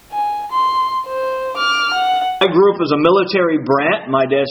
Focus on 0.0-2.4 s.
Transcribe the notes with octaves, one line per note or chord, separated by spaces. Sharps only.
G#5
C6
C5
D6 F6
F#5